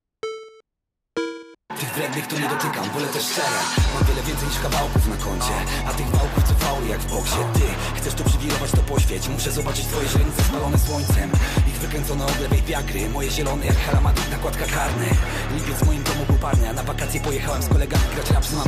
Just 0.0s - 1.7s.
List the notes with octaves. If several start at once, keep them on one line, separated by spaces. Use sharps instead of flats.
A4
E4 A#4